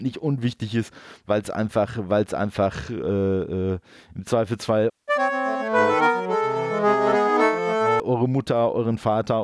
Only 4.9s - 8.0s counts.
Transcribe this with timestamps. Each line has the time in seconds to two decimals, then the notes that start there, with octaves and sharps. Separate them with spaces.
5.09 D5
5.18 C4 C#5
5.32 C4
5.45 A3
5.59 A3
5.73 G#2 B4
5.87 D#3 A4
6.00 B3 A#4
6.14 F#3
6.28 G#3 A4
6.43 C3
6.55 E3
6.70 G#3
6.83 C3 G#4
6.97 G#3
7.07 A4
7.11 B3 G#4
7.25 D#3
7.38 A3 A4
7.52 F3
7.67 A3
7.80 A#2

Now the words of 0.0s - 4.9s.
nicht unwichtig ist, weil es einfach, weil es einfach äh, äh, im Zweifelsfall